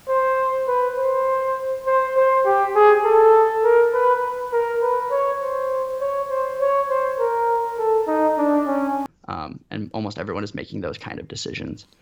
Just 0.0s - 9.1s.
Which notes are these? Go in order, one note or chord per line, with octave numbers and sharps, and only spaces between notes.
C5
B4
C5
C5
C5
G4
G#4
A4
A#4
B4
A#4
B4
C#5
C5
C#5
C5
C#5
C5
A#4
A4
D#4
D4
C#4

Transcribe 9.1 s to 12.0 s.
um, and almost everyone is making those kind of decisions.